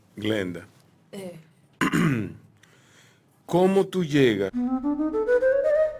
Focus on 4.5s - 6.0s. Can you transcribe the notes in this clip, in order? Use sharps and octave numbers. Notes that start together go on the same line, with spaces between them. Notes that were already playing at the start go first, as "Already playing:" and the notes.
B3
C4
D4
D#4
A4
B4
C5
C#5
D#5
D5
D#5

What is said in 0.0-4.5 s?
Glenda, Eh, ¿cómo tú llegas?